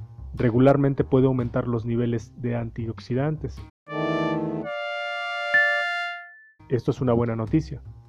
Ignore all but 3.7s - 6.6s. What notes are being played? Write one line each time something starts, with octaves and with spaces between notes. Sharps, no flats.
E2 D#3 A3 D5
D5 F5
A6